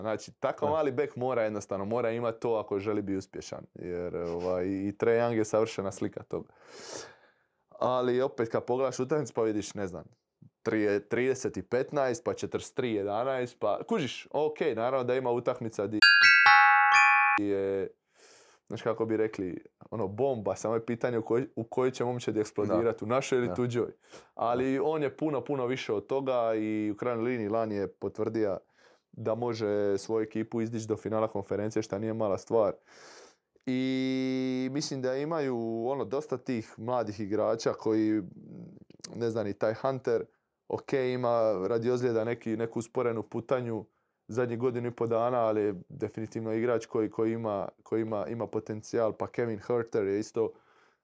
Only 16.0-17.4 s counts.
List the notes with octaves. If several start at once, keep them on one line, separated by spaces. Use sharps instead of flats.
F6 G6 G#6 D#7 F7
F6 G6 B6 C#7 E7
G#5 C#6 E6 F#6 A6 B6
C#6 D6 A6 D7 D#7